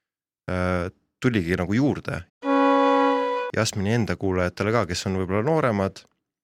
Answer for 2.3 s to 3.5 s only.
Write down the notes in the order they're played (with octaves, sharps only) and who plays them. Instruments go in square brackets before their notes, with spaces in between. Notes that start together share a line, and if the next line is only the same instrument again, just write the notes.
[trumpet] C#4 [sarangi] B4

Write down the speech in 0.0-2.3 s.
äh, tuligi nagu juurde.